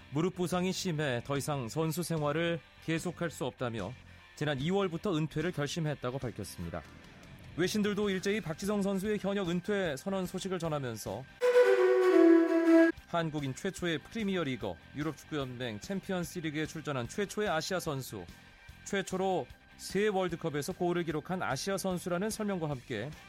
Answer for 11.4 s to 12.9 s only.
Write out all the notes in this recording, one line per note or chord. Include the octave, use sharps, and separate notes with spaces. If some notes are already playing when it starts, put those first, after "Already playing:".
B4
B4
G4
F#4
F#4
E4
E4
E4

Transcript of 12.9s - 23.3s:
한국인 최초의 프리미어리거, 유럽축구연맹 챔피언스 리그에 출전한 최초의 아시아 선수, 최초로 세 월드컵에서 골을 기록한 아시아 선수라는 설명과 함께